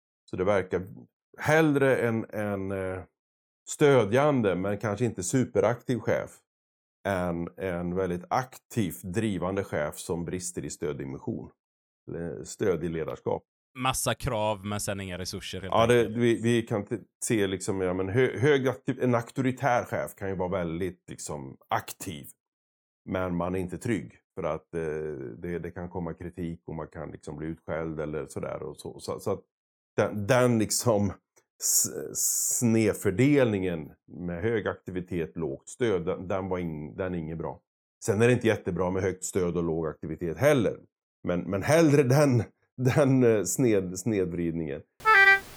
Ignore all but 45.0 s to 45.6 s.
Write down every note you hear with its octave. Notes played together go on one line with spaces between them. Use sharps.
A4
G4
G4